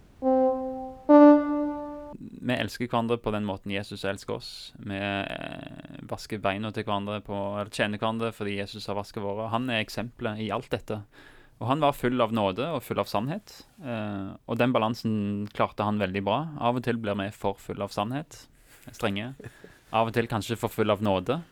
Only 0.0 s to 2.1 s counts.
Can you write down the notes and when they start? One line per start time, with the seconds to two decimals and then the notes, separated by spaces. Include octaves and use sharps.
0.23 C4
1.09 D4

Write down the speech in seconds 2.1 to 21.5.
Vi elsker hverandre på den måten Jesus elsker oss. Vi eh, vasker beina til hverandre, på, eller tjener hverandre fordi Jesus har vasket våre. Han er eksempelet i alt dette. Og han var full av nåde og full av sannhet. Eh, og den balansen klarte han veldig bra. Av og til blir vi for full av sannhet. Strenge. Av og til kanskje for full av nåde.